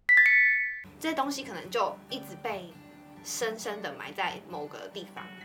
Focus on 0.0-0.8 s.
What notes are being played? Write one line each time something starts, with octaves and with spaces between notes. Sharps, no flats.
B6
A6
C#7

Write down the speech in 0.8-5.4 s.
这些东西可能就一直被深深的埋在某个地方，